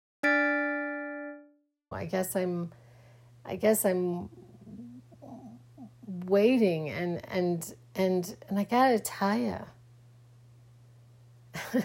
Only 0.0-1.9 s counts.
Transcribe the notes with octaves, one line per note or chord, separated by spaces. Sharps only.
D4 D5 F6 A6 B6 D7